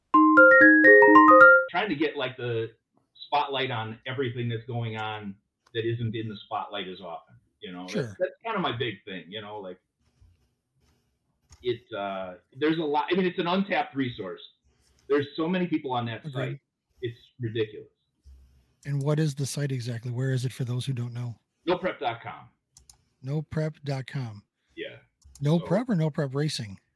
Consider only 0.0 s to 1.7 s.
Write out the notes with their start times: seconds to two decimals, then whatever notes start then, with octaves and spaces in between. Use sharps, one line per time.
0.14 D#4 C6
0.37 C5 F6
0.51 A#6
0.61 D#4 G#6
0.84 G#4 C5 A#6
1.02 A#5
1.07 D#4
1.15 C6
1.28 C5 D#6
1.41 F6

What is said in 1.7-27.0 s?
Trying to get like the spotlight on everything that's going on that isn't in the spotlight as often. You know, Sure. that's, that's kind of my big thing. You know, like it. uh There's a lot. I mean, it's an untapped resource. There's so many people on that Agreed. site. It's ridiculous. And what is the site exactly? Where is it for those who don't know? NoPrep.com. NoPrep.com. Yeah. No So- prep or no prep racing?